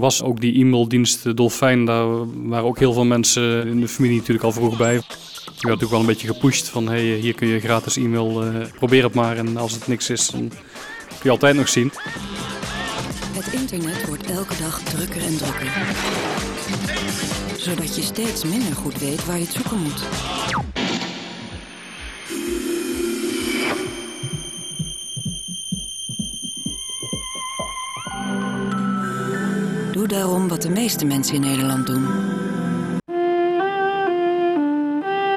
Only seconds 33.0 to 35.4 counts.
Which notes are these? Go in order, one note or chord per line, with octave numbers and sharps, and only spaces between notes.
F4
G4
F4
D4
G4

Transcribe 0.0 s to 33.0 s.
was. Ook die e-maildienst Dolfijn, daar waren ook heel veel mensen in de familie natuurlijk al vroeg bij. Je werd natuurlijk wel een beetje gepusht van, hey, hier kun je gratis e-mail, uh, probeer het maar. En als het niks is, dan kun je altijd nog zien. Het internet wordt elke dag drukker en drukker. Zodat je steeds minder goed weet waar je het zoeken moet. Doe daarom wat de meeste mensen in Nederland doen.